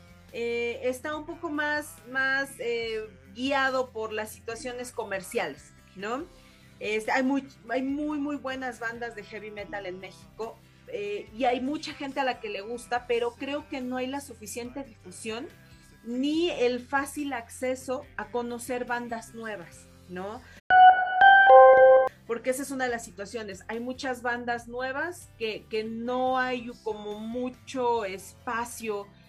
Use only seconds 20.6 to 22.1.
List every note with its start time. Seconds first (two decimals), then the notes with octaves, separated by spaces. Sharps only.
20.70 F#5
21.21 G5
21.49 C5
21.77 C5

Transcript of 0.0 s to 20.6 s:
eh, está un poco más, más eh, guiado por las situaciones comerciales, ¿no? Este, hay, muy, hay muy, muy buenas bandas de heavy metal en México eh, y hay mucha gente a la que le gusta, pero creo que no hay la suficiente difusión ni el fácil acceso a conocer bandas nuevas, ¿no?